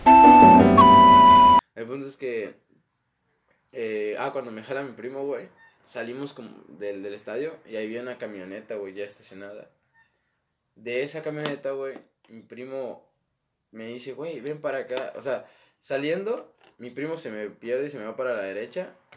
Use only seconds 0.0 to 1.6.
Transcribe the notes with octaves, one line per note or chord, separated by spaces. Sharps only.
C4 E4 A5
B3 D4
F#3 A3
C4
G3 B3
C#6
B5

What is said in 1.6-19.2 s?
El punto es que... eh, ah, cuando me jala mi primo, güey. Salimos como del, del estadio y ahí había una camioneta, güey, ya estacionada. De esa camioneta, güey, mi primo me dice, güey, ven para acá. O sea, saliendo, mi primo se me pierde y se me va para la derecha